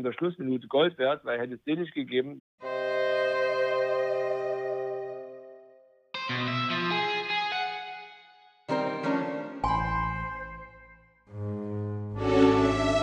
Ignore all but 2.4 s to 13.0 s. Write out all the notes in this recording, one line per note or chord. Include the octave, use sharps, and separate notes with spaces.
C3 C5 D#5
C5
B2
E5
F3
G#4
G#4
F#5
D#3 G3 C4 A#4 C5
F3 A3 C#4 D4 A#4
A1 C5 G#5 B5 C6
G#2
G#1 C#4 D4 F#4 A4
E5